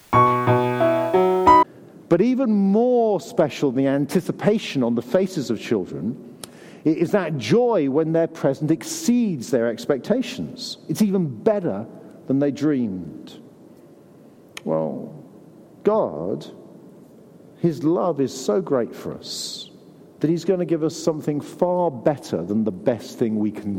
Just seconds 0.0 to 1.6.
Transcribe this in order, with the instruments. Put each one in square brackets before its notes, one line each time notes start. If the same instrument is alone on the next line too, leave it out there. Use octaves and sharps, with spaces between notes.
[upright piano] B2 [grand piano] C#6
[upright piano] B2
E4
F#3
[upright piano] D#4 [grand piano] B5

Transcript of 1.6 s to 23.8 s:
But even more special than the anticipation on the faces of children is that joy when their present exceeds their expectations. It's even better than they dreamed. Well, God, His love is so great for us that He's going to give us something far better than the best thing we can